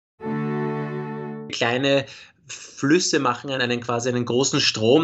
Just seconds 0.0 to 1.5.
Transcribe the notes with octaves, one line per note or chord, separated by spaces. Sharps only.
D3 A3 F#4 A4